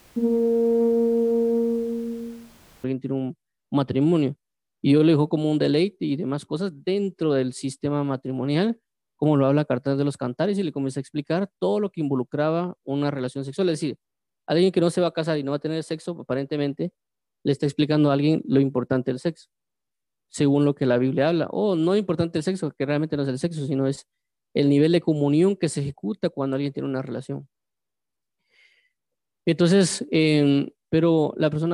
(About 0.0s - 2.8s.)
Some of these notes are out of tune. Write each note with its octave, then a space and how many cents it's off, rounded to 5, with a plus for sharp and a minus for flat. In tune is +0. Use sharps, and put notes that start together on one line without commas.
A#3 -10